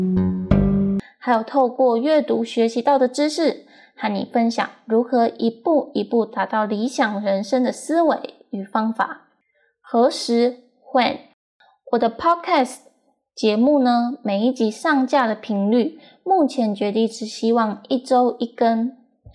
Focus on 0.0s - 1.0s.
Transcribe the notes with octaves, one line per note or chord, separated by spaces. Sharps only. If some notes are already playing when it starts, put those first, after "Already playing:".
Already playing: F#3
F#2
G1 G3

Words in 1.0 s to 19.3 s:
还有透过阅读学习到的知识，和你分享如何一步一步达到理想人生的思维与方法。何时？When？我的 Podcast 节目呢？每一集上架的频率，目前决定是希望一周一更。